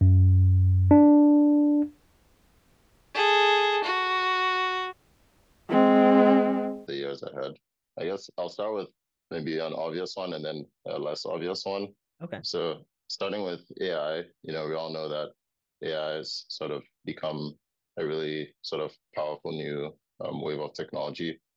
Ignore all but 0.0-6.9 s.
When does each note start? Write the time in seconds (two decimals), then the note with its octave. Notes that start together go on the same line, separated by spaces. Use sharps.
0.01 F#2
0.91 D4
3.14 G#4 A4
3.84 F#4
5.69 G#3 C4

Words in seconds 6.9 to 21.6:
the years ahead. I guess I'll start with maybe an obvious one and then a less obvious one. Okay. So starting with AI, you know, we all know that AI has sort of become a really sort of powerful new um, wave of technology.